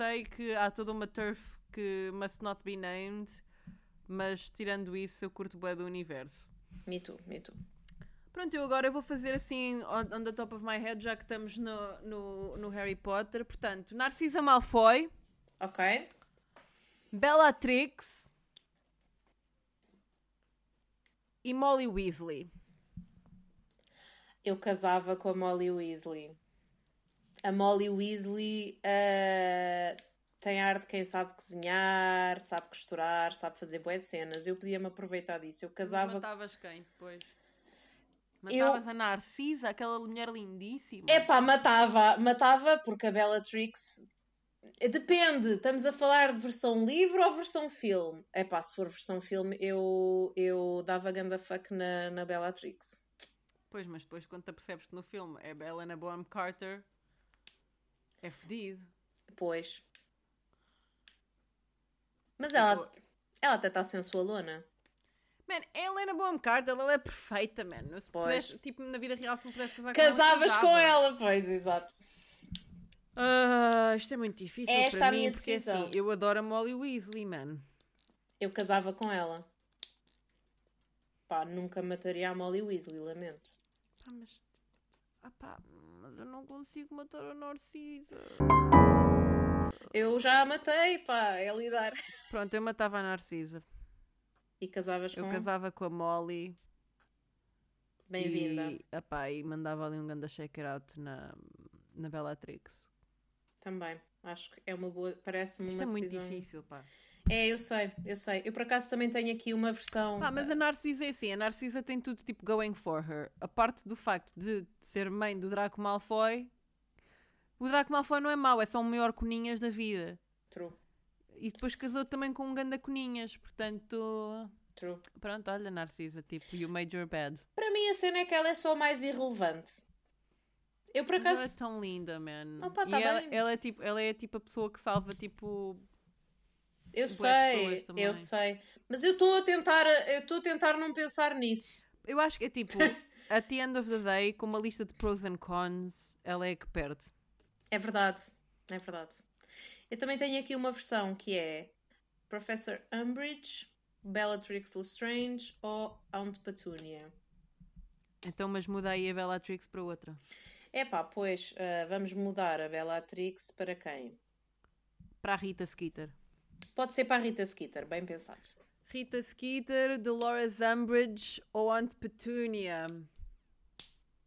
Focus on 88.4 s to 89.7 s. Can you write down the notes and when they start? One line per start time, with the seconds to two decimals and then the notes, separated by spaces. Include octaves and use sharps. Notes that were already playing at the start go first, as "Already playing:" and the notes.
Already playing: D2 D3 G3 C4
88.50 C6
88.72 F#1 E2 C#3 B5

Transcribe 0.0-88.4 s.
sei que há toda uma turf que must not be named, mas tirando isso, eu curto bué do universo. Me too, me too. Pronto, eu agora vou fazer assim on, on the top of my head, já que estamos no, no, no Harry Potter. Portanto, Narcisa Malfoy, Ok? Bellatrix e Molly Weasley. Eu casava com a Molly Weasley. A Molly Weasley ah, tem ar de quem sabe cozinhar, sabe costurar, sabe fazer boas cenas. Eu podia-me aproveitar disso. Eu casava. Matavas quem depois? Eu- Matavas a Narcisa, aquela mulher lindíssima. Epá, matava, matava porque a Bellatrix. Depende, estamos a falar de versão livro ou versão filme? Epá, se for versão filme, eu, eu dava ganda fuck na, na Bellatrix. Pois, mas depois quando te apercebes que no filme é Helena Bonham Carter, é fedido. Pois. Mas ela, ela até está sensualona. Man, a Helena Bonham Carter, ela é perfeita, man. Se Pois. pudesse, tipo, na vida real, se me pudesse casar Casavas com com ela. ela, pois, exato. Ah, isto é muito difícil É esta para a mim, minha porque decisão. assim, eu adoro a Molly Weasley, man. Eu casava com ela. Pá, nunca mataria a Molly Weasley, lamento. Pá, mas... Ah pá, mas eu não consigo matar a Narcisa.